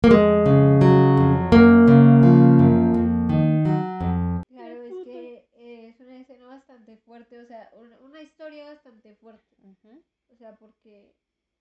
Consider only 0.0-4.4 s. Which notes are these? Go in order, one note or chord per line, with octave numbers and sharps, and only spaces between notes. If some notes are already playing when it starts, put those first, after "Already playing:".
A#3
F2 G#3
C#3
F#3
F2
F#2 A#3
C#3
F3
F#2
F2
D#3
F#3
F2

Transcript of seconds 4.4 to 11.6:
Claro, ¡Qué es que eh, es una escena bastante fuerte, o sea, una, una historia bastante fuerte. O sea, porque